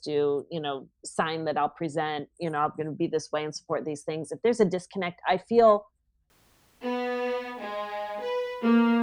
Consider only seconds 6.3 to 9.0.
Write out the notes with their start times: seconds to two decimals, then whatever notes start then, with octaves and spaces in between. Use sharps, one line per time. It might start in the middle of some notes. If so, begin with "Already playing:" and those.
6.82 B3
7.60 G#3
8.24 B4
8.63 A#3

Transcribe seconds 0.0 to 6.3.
to you know sign that i'll present you know i'm going to be this way and support these things if there's a disconnect i feel